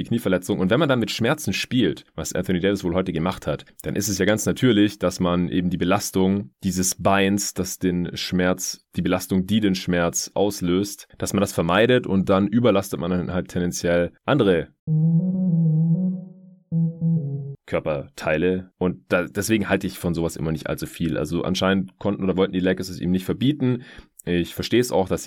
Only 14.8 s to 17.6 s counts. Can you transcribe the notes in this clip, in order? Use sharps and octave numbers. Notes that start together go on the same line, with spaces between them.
D#3
E3
F#3
F#3
E3
D#3
E3
F#3
E3
E3
C#3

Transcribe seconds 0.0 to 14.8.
Knieverletzung. Und wenn man dann mit Schmerzen spielt, was Anthony Davis wohl heute gemacht hat, dann ist es ja ganz natürlich, dass man eben die Belastung dieses Beins, das den Schmerz, die Belastung, die den Schmerz auslöst, dass man das vermeidet und dann überlastet man dann halt tendenziell andere